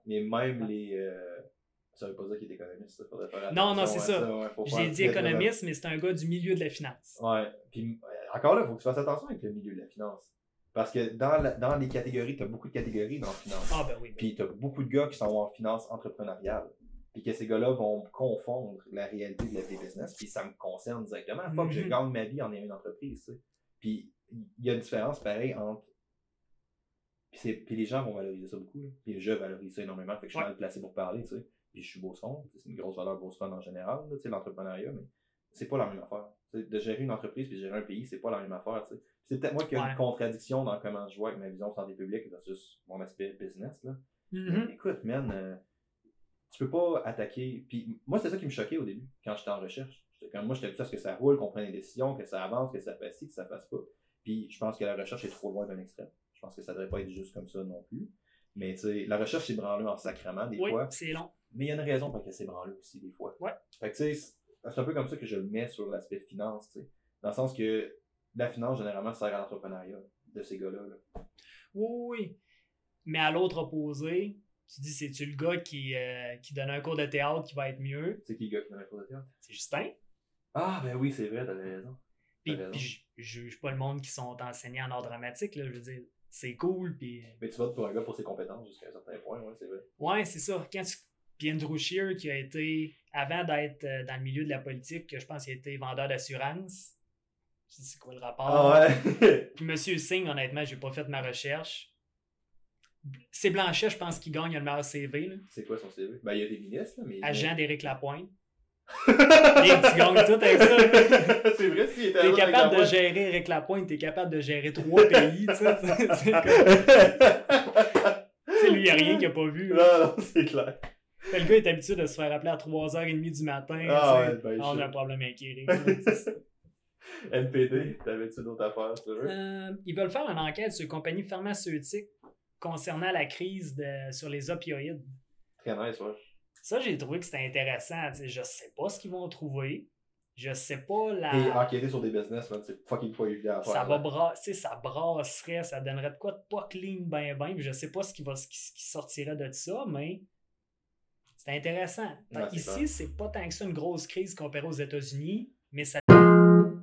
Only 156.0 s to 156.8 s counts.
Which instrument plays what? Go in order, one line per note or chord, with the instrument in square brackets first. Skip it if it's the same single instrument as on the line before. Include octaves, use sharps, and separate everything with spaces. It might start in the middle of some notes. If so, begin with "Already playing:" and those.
[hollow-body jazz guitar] F3 G#3